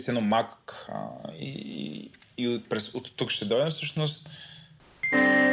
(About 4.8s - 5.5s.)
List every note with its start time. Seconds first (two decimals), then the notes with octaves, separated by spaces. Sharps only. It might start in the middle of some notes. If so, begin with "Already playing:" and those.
5.03 C7
5.13 D3 G3 C4 A#6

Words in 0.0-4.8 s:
се, едно Mac а, и, и, и от, през, от тук ще дойдем всъщност